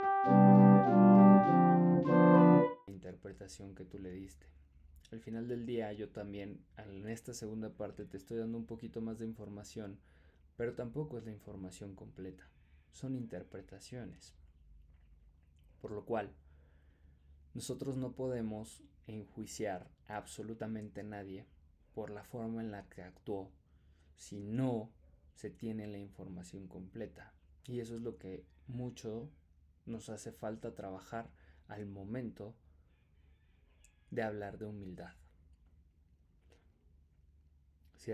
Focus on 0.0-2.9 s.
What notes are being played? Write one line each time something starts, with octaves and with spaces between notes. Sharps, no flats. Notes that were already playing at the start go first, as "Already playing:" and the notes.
Already playing: G4
C3 G3 B3 D4
G4
B2 G3 D4 F4
G4
D3 F3 C4
D3 F3 B3 D4 C5
B4